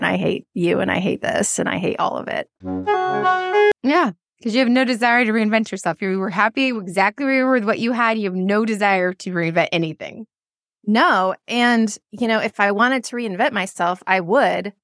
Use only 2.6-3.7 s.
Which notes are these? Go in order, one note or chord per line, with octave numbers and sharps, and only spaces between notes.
F#2
G#4
F#4
C#3 G#3
F#4
G#4